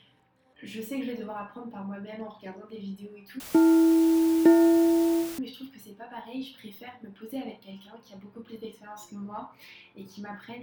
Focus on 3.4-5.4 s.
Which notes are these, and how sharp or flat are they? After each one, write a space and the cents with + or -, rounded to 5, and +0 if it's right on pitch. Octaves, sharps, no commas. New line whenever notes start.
E4 -15
E4 +20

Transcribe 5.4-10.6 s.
mais je trouve que c'est pas pareil. Je préfère me poser avec quelqu'un qui a beaucoup plus d'expérience que moi et qui m'apprenne.